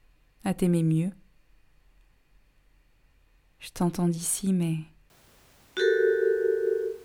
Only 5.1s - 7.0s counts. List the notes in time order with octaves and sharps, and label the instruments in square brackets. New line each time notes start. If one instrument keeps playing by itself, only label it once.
[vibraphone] F#4 G4 A4 A#4